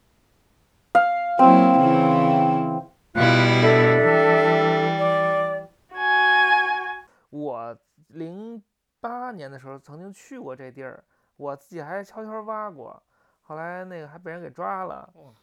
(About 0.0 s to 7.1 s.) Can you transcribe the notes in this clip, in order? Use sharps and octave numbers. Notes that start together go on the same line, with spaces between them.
F5
F#3 A#3 C4 E4
C#3 E3 E4
B2 G3 E4 F4 F5 F#6
D4 A4 E5
E3 G3
D5
F#4 G#5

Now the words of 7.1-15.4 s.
我零八年的时候曾经去过这地儿，我自己还悄悄挖过，后来那个还被人给抓了。